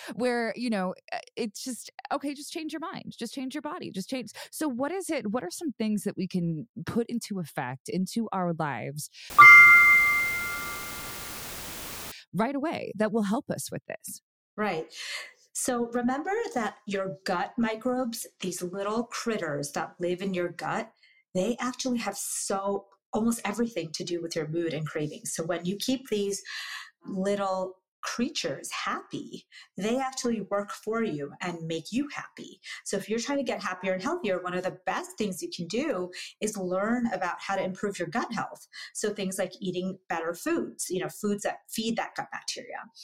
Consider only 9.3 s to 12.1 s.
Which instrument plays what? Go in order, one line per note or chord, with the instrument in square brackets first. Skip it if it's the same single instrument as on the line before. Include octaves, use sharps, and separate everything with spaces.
[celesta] D6 F6 C7